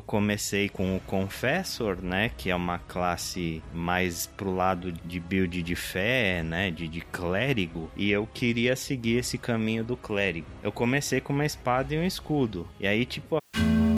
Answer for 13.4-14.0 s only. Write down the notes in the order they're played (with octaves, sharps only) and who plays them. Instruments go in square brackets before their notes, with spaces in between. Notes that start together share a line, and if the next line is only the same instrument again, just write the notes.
[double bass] E2 [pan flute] A3